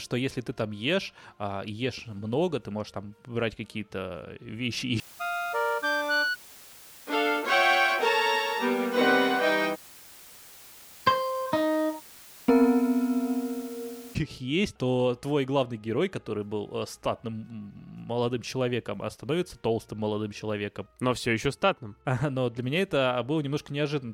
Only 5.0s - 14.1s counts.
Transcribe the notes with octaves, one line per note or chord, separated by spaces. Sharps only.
F5 D#6
A#4 D5
D4 D6 G6
F#6
D4 A4 F5
F4 C#5 E5 F#5 G5
A4 A#4 C#5 A5 A#5
G3 A#3 B3
D#3 G3 B3 C4 B4 F#5
E3 D#4 G5
C5
D#4
B3 C4 A#4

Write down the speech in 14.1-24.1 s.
их есть, то твой главный герой, который был э, статным молодым человеком, а становится толстым молодым человеком. Но все еще статным. Но для меня это было немножко неожиданно.